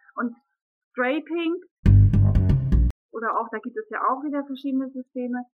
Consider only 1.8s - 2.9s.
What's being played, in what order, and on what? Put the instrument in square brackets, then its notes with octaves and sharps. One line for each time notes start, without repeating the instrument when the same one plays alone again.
[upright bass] G1
G1
F#2
C3
A#1